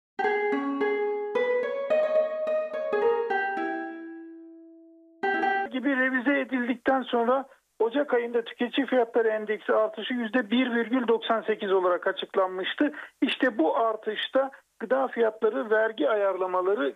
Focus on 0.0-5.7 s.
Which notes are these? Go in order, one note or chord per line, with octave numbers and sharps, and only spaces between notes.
G4
G#4
C#4
G#4
B4
C#5
D#5
C#5
D#5
D#5
C#5
G#4
A#4
G4
E4
G4
E4
G4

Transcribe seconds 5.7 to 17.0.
gibi revize edildikten sonra Ocak ayında tüketici fiyatları endeksi artışı %1,98 olarak açıklanmıştı. İşte bu artışta gıda fiyatları vergi ayarlamaları